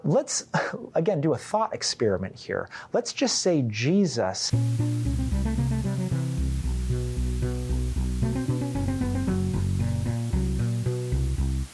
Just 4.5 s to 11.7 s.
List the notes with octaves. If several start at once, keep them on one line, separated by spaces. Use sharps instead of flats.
A#2 C#4
A#2 D4
C2 C#4
C4
C2 G3
A3
C3 A#3
A3
C3 G3
F#3
C3 E3
C2
B1
B2
B1
B2
B1
B1
B2 A3
C4
B2 D4
C#4
F#1 C#4
C4
F#1 B3
C4
F#1 F#3
F#1
A#2
A#2
C2 F#3
A#2
B2
C2
C2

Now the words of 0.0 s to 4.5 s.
let's again do a thought experiment here. Let's just say Jesus